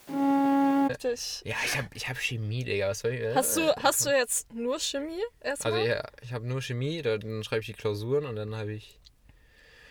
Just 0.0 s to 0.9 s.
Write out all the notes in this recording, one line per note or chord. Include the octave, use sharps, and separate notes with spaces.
C#4